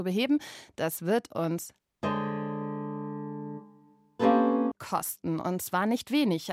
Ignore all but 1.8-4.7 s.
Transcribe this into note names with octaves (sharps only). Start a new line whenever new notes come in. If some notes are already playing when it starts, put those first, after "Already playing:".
D3 G#3 C5 C#5 D#5
A#3 C4 C#4 G4 A4 B4